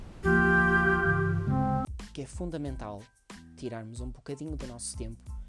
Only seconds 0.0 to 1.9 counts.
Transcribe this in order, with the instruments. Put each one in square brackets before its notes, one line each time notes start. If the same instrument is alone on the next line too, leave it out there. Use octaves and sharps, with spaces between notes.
[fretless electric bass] D2 F3 A#3 [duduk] F4 [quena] G4
[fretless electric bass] G2 C#3 E3
[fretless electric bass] D2 C#3 G#3 [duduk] C4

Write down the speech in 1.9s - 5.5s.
que é fundamental tirarmos um bocadinho do nosso tempo